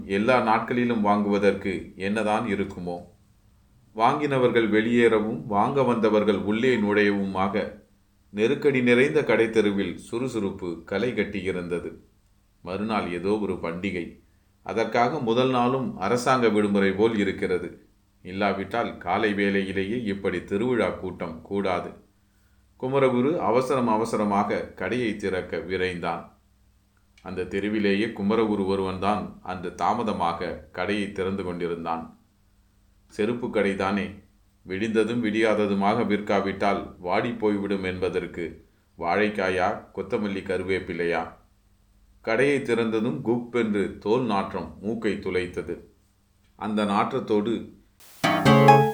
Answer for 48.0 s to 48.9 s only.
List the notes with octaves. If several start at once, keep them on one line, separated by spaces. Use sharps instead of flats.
E2 G2 C#4 D#4 B4
C#3 A3 E4 G#4 A4 C5 C#5 F#5
G#5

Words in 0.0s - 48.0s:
எல்லா நாட்களிலும் வாங்குவதற்கு என்னதான் இருக்குமோ. வாங்கினவர்கள் வெளியேறவும் வாங்க வந்தவர்கள் உள்ளே நுழையவுமாக நெருக்கடி நிறைந்த கடை தெருவில் சுறுசுறுப்பு களை கட்டியிருந்தது. மறுநாள் ஏதோ ஒரு பண்டிகை. அதற்காக முதல் நாளும் அரசாங்க விடுமுறை போல் இருக்கிறது. இல்லாவிட்டால் காலை வேளையிலேயே இப்படி திருவிழா கூட்டம் கூடாது. குமரகுரு அவசரம் அவசரமாக கடையை திறக்க விரைந்தான். அந்த தெருவிலேயே குமரகுரு ஒருவன்தான் அன்று தாமதமாக கடையை திறந்து கொண்டிருந்தான். செருப்பு கடைதானே. விடிந்ததும் விடியாததுமாக விற்காவிட்டால் வாடி போய்விடும் என்பதற்கு வாழைக்காயா கொத்தமல்லி கருவேப்பிலையா கடையை திறந்ததும் குப் என்று தோல் நாற்றம் மூக்கை துளைத்தது. அந்த நாற்றத்தோடு